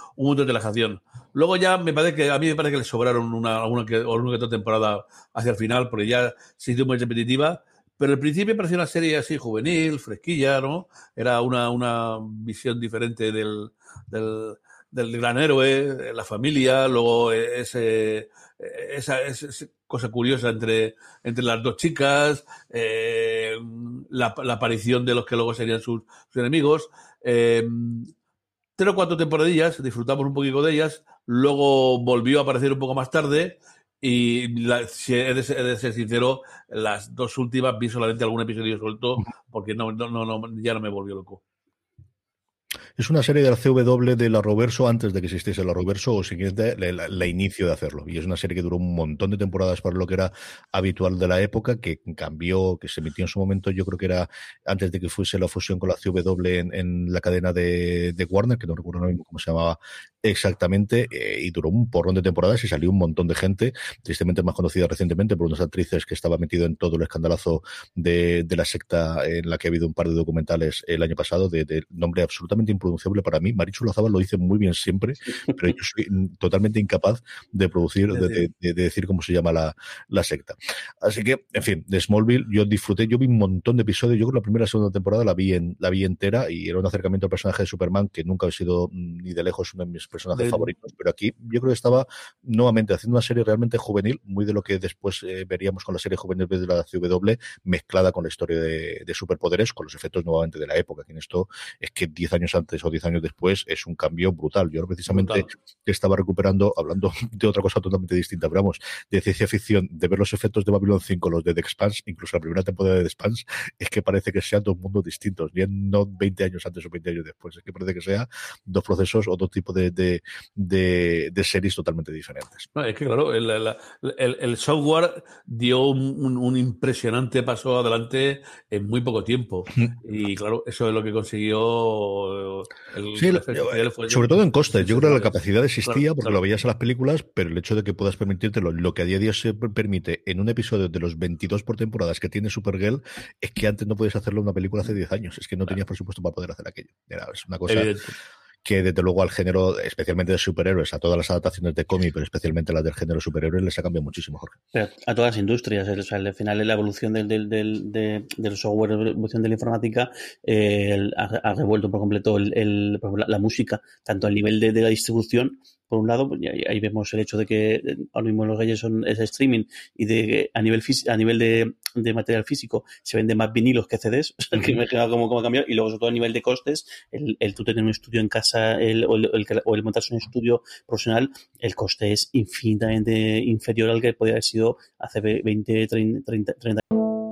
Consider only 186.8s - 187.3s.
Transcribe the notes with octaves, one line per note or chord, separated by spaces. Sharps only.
A3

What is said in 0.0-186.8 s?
un momento de relajación. Luego ya me parece que a mí me parece que le sobraron una, una, que, una que otra temporada hacia el final, porque ya se hizo muy repetitiva pero al principio parecía una serie así juvenil, fresquilla, ¿no? Era una, una visión diferente del, del, gran héroe, la familia, luego ese, esa, esa cosa curiosa entre, entre las dos chicas, eh, la, la, aparición de los que luego serían sus, sus enemigos. Eh, tres o cuatro temporadillas, disfrutamos un poquito de ellas, luego volvió a aparecer un poco más tarde y la, si he, de, ser sincero, las dos últimas vi solamente algún episodio suelto porque no, no, no, ya no me volvió loco. Es una serie de la CW de la Roverso antes de que existiese la Roverso o siguiente la, inicio de hacerlo. Y es una serie que duró un montón de temporadas para lo que era habitual de la época, que cambió, que se emitió en su momento, yo creo que era antes de que fuese la fusión con la CW en, en la cadena de, de, Warner, que no recuerdo ahora mismo cómo se llamaba exactamente, eh, y duró un porrón de temporadas y salió un montón de gente, tristemente más conocida recientemente por unas actrices que estaba metido en todo el escandalazo de, de la secta en la que ha habido un par de documentales el año pasado de, de nombre absolutamente impronunciable para mí. Marichu Lozaba lo dice muy bien siempre, pero yo soy totalmente incapaz de producir, de, de, de, decir cómo se llama la, la, secta. Así que, en fin, de Smallville yo disfruté, yo vi un montón de episodios, yo creo que la primera y segunda temporada la vi, en, la vi entera y era un acercamiento al personaje de Superman que nunca ha sido ni de lejos uno de mis personajes favoritos, pero aquí yo creo que estaba nuevamente haciendo una serie realmente juvenil, muy de lo que después eh, veríamos con la serie juvenil de la CW, mezclada con la historia de, de superpoderes, con los efectos nuevamente de la época, que en esto es que 10 años antes o 10 años después es un cambio brutal. Yo precisamente brutal. estaba recuperando, hablando de otra cosa totalmente distinta, pero vamos, de ciencia ficción, de ver los efectos de Babylon 5, los de The Expanse, incluso la primera temporada de The Expanse, es que parece que sean dos mundos distintos, ya no 20 años antes o 20 años después, es que parece que sea dos procesos o dos tipos de, de, de, de series totalmente diferentes. No, es que claro, el, el, el, el software dio un, impresionante paso adelante en muy poco tiempo. y claro, eso es lo que consiguió el, sí, fue sobre todo en costes. Yo creo que la capacidad existía claro, porque claro. lo veías en las películas, pero el hecho de que puedas permitírtelo, lo que a día de hoy se permite en un episodio de los 22 por temporadas que tiene Supergirl, es que antes no podías hacerlo en una película hace 10 años. Es que no tenías presupuesto para poder hacer aquello. Era, es una cosa. Evidente que desde luego al género, especialmente de superhéroes, a todas las adaptaciones de cómic, pero especialmente las del género superhéroes, les ha cambiado muchísimo, Jorge. A todas las industrias, o sea, al final la evolución del, del, del, del, software, la evolución de la informática, eh, ha, revuelto por completo el, la, música, tanto al nivel de, de la distribución por un lado, ahí, ahí, vemos el hecho de que eh, ahora mismo los reyes son es streaming y de que a nivel a nivel de, de, material físico se venden más vinilos que CDs, que me he cómo, cómo ha cambiado, y luego sobre todo a nivel de costes, el, el tú tener un estudio en casa el, o, el, el, o el montarse un estudio profesional, el coste es infinitamente inferior al que podría haber sido hace 20, 30, 30, 30